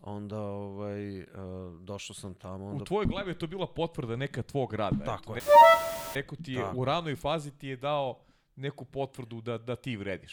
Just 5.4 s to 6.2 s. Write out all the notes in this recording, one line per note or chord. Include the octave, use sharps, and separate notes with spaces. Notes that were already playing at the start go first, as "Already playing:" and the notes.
D5
A#5
E5